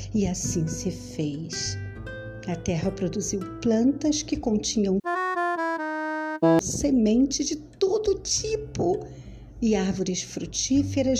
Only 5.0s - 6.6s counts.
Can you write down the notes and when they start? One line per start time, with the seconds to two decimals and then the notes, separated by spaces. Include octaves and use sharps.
5.05 F4
5.15 F#4
5.36 F4
5.57 E4
5.78 D#4
6.42 E3 E4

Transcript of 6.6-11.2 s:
semente de todo tipo e árvores frutíferas